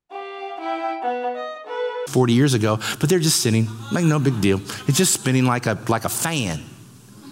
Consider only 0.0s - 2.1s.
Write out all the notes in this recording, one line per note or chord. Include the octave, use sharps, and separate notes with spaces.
G4 F5
E4 G5
B3
D#5
A4 B4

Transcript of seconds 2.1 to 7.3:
40 years ago, but they're just sinning, like no big deal. It's just spinning like a, like a fan.